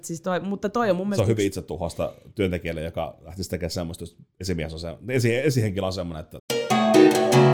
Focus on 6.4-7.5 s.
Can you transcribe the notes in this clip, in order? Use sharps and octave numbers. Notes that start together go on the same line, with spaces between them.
A#4
A2 A3 G#4 F#5
D#3 E3 D#4 F#4 G4 A4
D2 A2
A2 C#3 E3 F#3 A3 E4